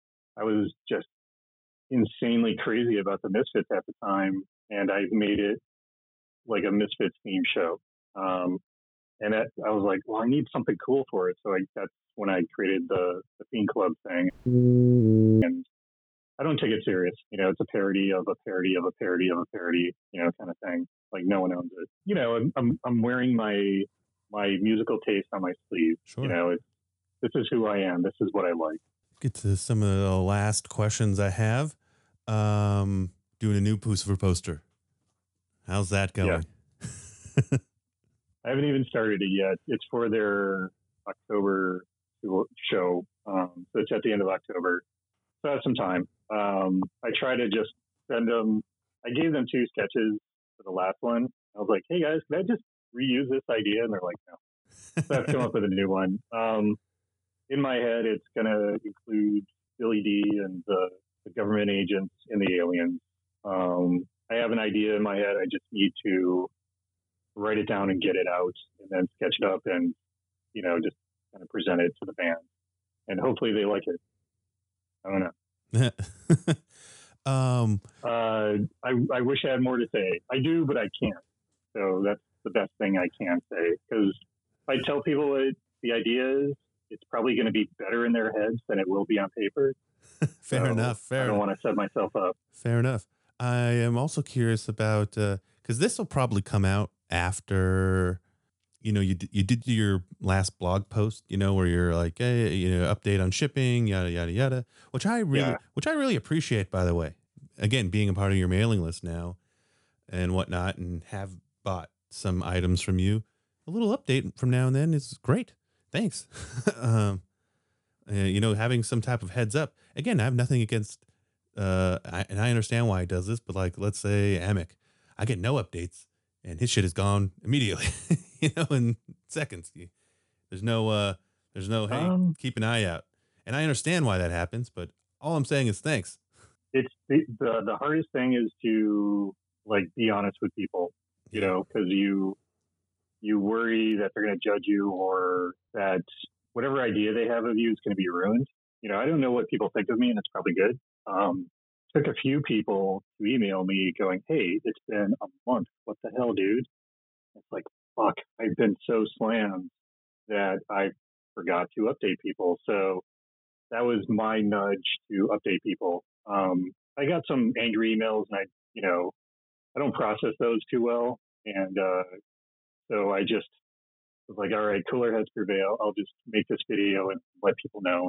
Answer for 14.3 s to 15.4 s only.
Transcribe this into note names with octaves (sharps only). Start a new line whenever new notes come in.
B2
A2